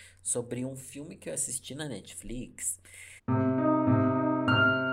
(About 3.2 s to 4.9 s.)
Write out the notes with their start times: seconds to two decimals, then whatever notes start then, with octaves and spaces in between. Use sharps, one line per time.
3.28 C3
3.58 D#4
3.87 C3
4.17 D#4
4.47 C3 F6